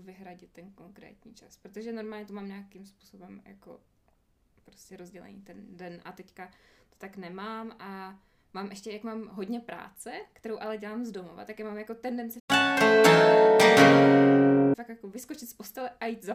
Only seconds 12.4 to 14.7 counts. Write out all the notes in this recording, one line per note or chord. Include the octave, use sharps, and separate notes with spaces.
C#4 F#5 A5
A3 C5
E3 F#3 D#4 A4 F5 A5
G3 A#3 D#5
C#3 F#3 A#3 C4